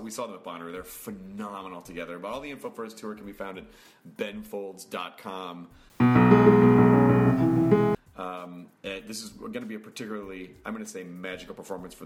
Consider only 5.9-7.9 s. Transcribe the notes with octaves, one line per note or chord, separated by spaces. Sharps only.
B2
B1
G#3
G#3
B2
B1
C#4
B1
C3
E3
E3
G#3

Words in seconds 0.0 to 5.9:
We saw them at Bonnaroo; they're phenomenal together. But all the info for his tour can be found at benfolds.com.